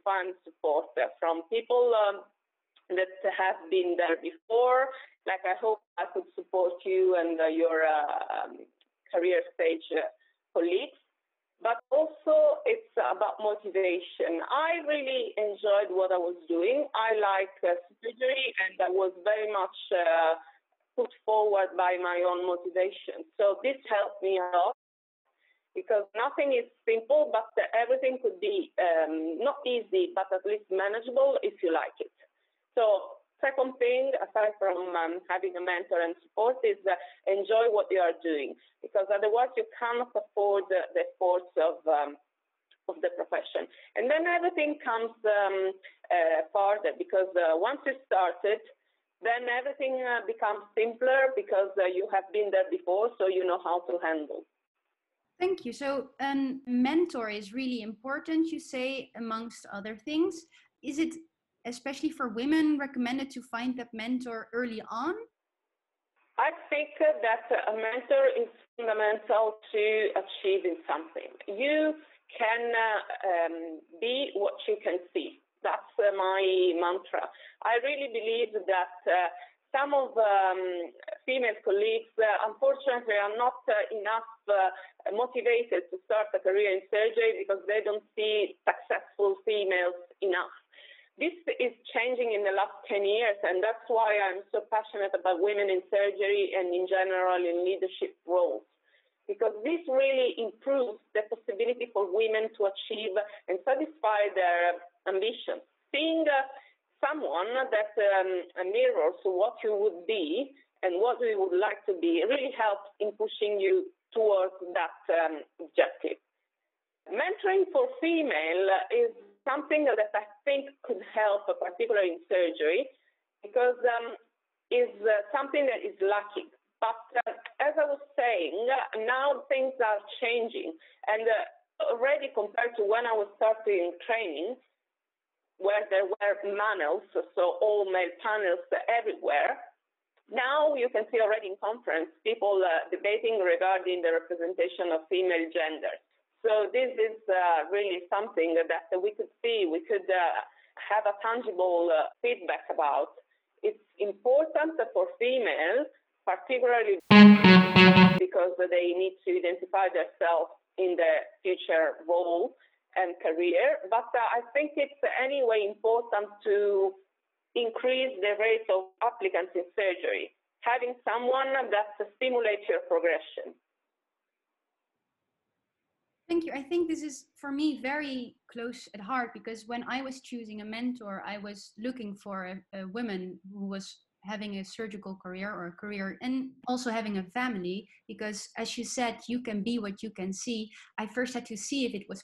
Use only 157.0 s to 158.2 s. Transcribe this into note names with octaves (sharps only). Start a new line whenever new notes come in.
G#3
F#3
F#3
F#3